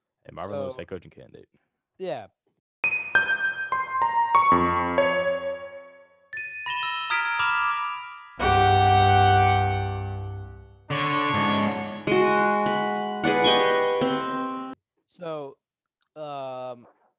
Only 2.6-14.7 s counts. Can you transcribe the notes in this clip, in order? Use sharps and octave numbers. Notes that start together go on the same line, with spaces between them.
D#7
G6
C6
A#5
C#6
F2
C#5
A6 D#7
B5 A#6 E7 G7
E6
A#5 D#6 F6 G#6 B6 D7
B5 D6 F6 E7 F7
C2 G2 G4 F#5
D3 D4 C#5
C#2 G#2
G#3 F#4
B5
G#4 B4 D5 F#5
G4 D#5 C#6
C4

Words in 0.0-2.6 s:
And Marvin Lewis head coaching candidate. Yeah.